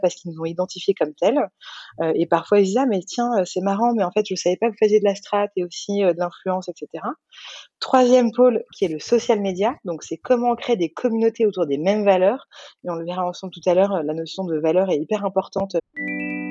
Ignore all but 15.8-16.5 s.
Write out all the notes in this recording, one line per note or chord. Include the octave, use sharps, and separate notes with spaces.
F#3 B3 D4 B6
D7
E7
D7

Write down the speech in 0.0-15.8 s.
parce qu'ils nous ont identifiés comme tels. Euh, et parfois, ils disent, ah, mais tiens, c'est marrant, mais en fait, je savais pas que vous faisiez de la strat et aussi de l'influence, etc. Troisième pôle, qui est le social media. Donc, c'est comment on crée des communautés autour des mêmes valeurs. Et on le verra ensemble tout à l'heure, la notion de valeur est hyper importante